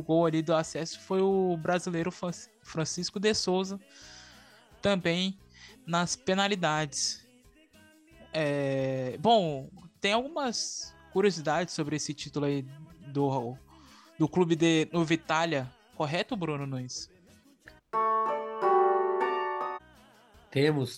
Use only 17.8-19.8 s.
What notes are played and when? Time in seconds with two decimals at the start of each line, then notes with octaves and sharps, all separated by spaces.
17.93 A3
18.26 A4 D5
18.62 G3 F#4
19.20 F#5 A5 A#5 D6
19.61 D#6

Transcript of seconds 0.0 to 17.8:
gol ali do acesso foi o brasileiro Francisco de Souza, também nas penalidades. É, bom, tem algumas curiosidades sobre esse título aí do, do clube de Nova Itália, correto, Bruno Nunes?